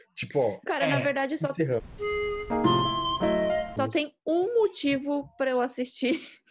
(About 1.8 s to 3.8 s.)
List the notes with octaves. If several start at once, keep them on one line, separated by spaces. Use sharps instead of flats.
G#4
A#3 D#4 G#4
A2 C3 F3 C6
E4
F#3 A3 E4 D#5
F5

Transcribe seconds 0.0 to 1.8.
Tipo, ó, Cara, É, na verdade, só, encerramos.